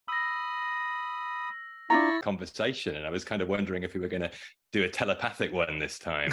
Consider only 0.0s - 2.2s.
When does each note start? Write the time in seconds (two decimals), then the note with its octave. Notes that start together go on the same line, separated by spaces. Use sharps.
0.08 B5 D#6 E6 A#6
1.90 D4 E4 F4 A#5 C#6 A6 A#6